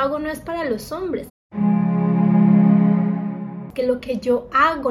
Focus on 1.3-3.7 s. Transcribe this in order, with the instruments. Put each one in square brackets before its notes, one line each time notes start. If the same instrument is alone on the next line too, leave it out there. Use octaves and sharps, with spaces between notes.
[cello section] C#3 F3 G#3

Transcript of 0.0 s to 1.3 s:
hago no es para los hombres,